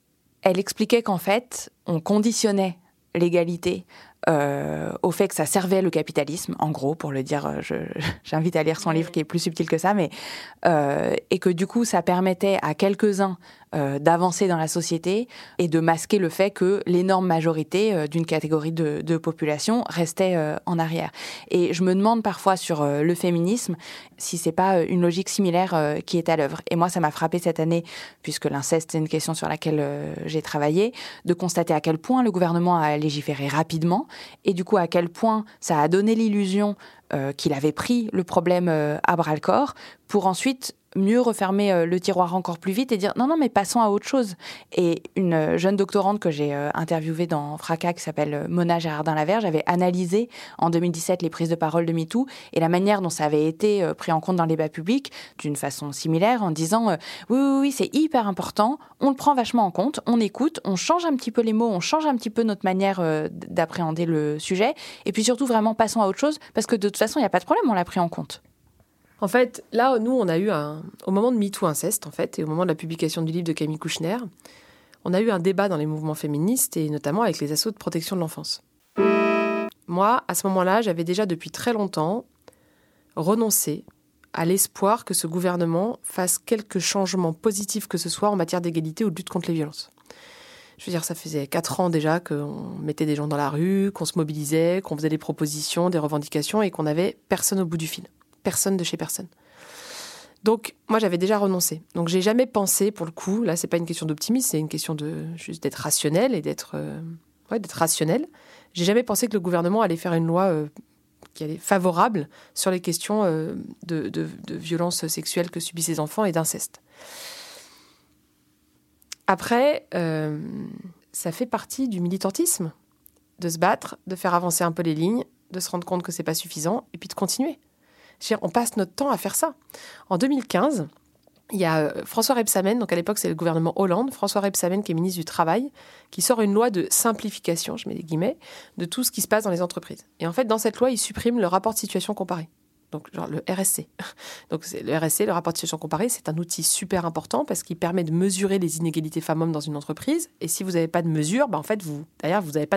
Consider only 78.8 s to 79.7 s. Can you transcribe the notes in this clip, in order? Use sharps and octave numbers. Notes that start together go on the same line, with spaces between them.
G3 A3 E4 D#5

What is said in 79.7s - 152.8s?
Moi, à ce moment-là, j'avais déjà depuis très longtemps renoncé à l'espoir que ce gouvernement fasse quelques changements positifs que ce soit en matière d'égalité ou de lutte contre les violences. Je veux dire, ça faisait quatre ans déjà qu'on mettait des gens dans la rue, qu'on se mobilisait, qu'on faisait des propositions, des revendications et qu'on n'avait personne au bout du fil. Personne de chez personne. Donc, moi, j'avais déjà renoncé. Donc, j'ai jamais pensé, pour le coup, là, c'est pas une question d'optimisme, c'est une question de juste d'être rationnel et d'être euh, ouais, d'être rationnel. J'ai jamais pensé que le gouvernement allait faire une loi euh, qui allait favorable sur les questions euh, de, de, violences sexuelles que subissent les enfants et d'inceste. Après, ça fait partie du militantisme de se battre, de faire avancer un peu les lignes, de se rendre compte que c'est pas suffisant et puis de continuer on passe notre temps à faire ça. En 2015, il y a euh, François Rebsamen, donc à l'époque c'est le gouvernement Hollande, François Rebsamen qui est ministre du Travail, qui sort une loi de simplification, je mets des guillemets, de tout ce qui se passe dans les entreprises. Et en fait, dans cette loi, il supprime le rapport de situation comparée. Donc, genre le RSC. Donc, le RSC, le rapport de situation comparée, c'est un outil super important parce qu'il permet de mesurer les inégalités femmes-hommes dans une entreprise. Et si vous n'avez pas de mesure, ben en fait, vous, d'ailleurs, vous n'avez pas